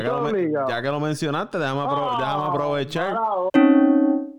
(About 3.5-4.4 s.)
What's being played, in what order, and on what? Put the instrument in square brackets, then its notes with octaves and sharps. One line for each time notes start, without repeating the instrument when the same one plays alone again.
[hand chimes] C4 C#4 D#4 C#5